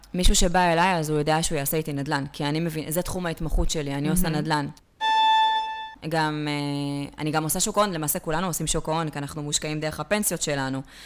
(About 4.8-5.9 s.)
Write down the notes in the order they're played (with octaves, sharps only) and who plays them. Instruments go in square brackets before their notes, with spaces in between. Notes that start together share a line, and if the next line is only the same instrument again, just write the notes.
[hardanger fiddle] A5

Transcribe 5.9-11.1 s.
גם, אה, אני גם עושה שוק ההון, למעשה כולנו עושים שוק ההון, כי אנחנו מושקעים דרך הפנסיות שלנו.